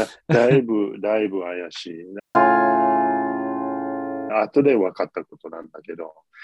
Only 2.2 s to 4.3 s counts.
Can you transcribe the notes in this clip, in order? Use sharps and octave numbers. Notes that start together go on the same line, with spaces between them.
A2 C#3 F4 G#5